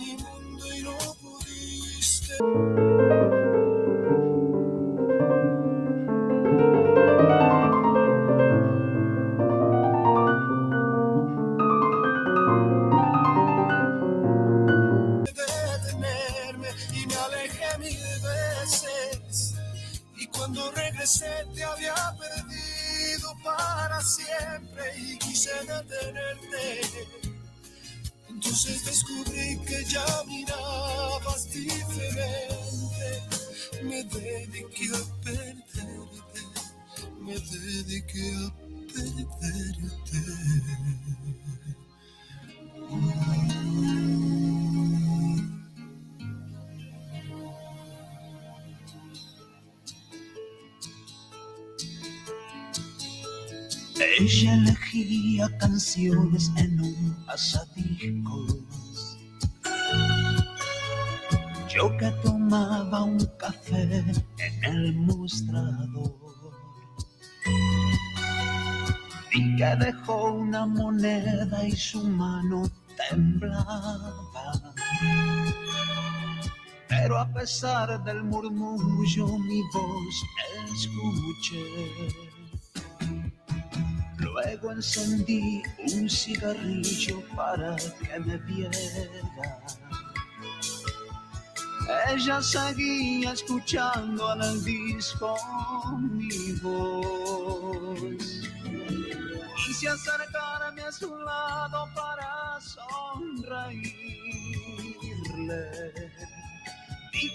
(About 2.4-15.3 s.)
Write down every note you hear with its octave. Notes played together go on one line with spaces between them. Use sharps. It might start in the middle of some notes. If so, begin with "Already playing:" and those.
Already playing: A3 A#4
A2
A2 A4
A#4
C4 C5
D#5
G3 D5
C5
C4 A#4
A4
C4 A#4
G3
A#4
D3 A4
F#2
G3
F#2
C4 A#4
C5
D3 D5
C5
D3
C4
C4
A3
C4
A4
D3
A#4
G2 A4
A#4
G2 C5
D5
D#3 D#5
F#5
C4 A5
C6
A3 D6
C6
A3 A#5
C5
C3 C5
C3 D5
C5
A2
A2
A2
C4
A#2 D5
D5
A#2 D#5
F#5
A#2 G5
A5
A#3 A#5
D6
C3 F#6
C3
A#3 F#6
A#3
D3
A3
A3 D#6
D6
A3 C6
D#6
C4 G6
F#6
F#3 F#6
D#6
A#2 C6
C4
D3 A#5
G5
A5
D3 D#6
C6
G3 A#5
A5
G3 G5
F#6
C4
F#3
A#2
A#2
A2 F#6
G3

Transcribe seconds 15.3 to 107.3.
detenerme y me alejé mil veces. Y cuando regresé te había perdido para siempre y quise detenerte. Entonces descubrí que ya mirabas diferente. Me dediqué a perderte, me dediqué a perderte. Ella elegía canciones en un pasadiscos Yo que tomaba un café en el mostrador. Vi que dejó una moneda y su mano temblaba. Pero a pesar del murmullo mi voz escuché. Luego encendí un cigarrillo para que me viera. Ella seguía escuchando en el disco mi voz. Quise acercarme a su lado para sonreírle. Vi